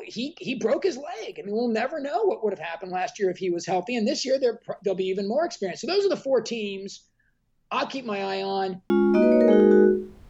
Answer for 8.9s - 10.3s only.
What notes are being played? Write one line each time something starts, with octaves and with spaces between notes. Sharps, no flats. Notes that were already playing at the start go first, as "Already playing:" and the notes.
Already playing: G#3 C#4 F4
A#3 D#4 F#4 D#5
B4
C#5
A#4
G#3 D#4 F#4 G#4
F#4
F#4